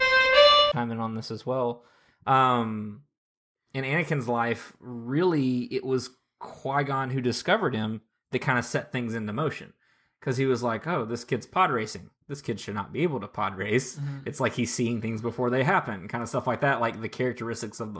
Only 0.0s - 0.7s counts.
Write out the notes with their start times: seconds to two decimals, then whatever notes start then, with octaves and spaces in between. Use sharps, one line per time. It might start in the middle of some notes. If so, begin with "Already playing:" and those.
Already playing: C5
0.34 D5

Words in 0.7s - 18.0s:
chime in on this as well. Um in Anakin's life, really it was Qui-Gon who discovered him that kind of set things into motion. Cause he was like, Oh, this kid's pod racing. This kid should not be able to pod race. Mhm. It's like he's seeing things before they happen, kind of stuff like that, like the characteristics of the